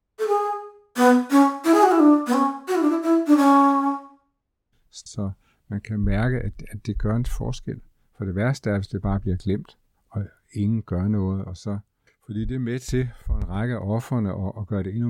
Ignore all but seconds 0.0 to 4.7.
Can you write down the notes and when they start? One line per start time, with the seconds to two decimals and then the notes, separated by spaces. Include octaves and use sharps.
0.19 A4
0.27 G#4
0.97 B3
1.31 C#4
1.65 E4
1.74 G#4
1.83 F#4
1.91 E4
1.99 D4
2.27 B3
2.33 C#4
2.68 F#4
2.75 E4
2.82 D4
2.90 E4
3.03 E4
3.27 D4
3.37 C#4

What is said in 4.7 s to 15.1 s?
så man kan mærke, at, at det gør en forskel. For det værste er, hvis det bare bliver glemt, og ingen gør noget, og så fordi det er med til for en række af offerne at, at gøre det endnu